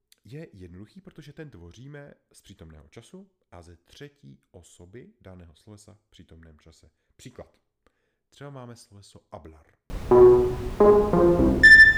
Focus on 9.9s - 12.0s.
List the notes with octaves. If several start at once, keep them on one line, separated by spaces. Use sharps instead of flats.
B2
G#3
F3
C2
A6